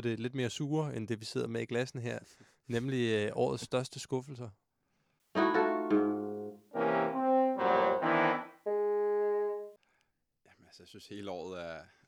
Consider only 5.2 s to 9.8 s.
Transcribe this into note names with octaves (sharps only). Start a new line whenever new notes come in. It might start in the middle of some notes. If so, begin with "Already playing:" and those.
A3 D#4 E4 F#4
F4 F#4 A4
G#2
C3 E3 A#3 C#4 G4 A#4
C4
A1 F#2 A#2 F#3 G3 C5
D#3 E3 B3 C4 D4 E4
G#3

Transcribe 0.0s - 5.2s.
af det lidt mere sure, end det vi sidder med i glassen her, nemlig øh, årets største skuffelser.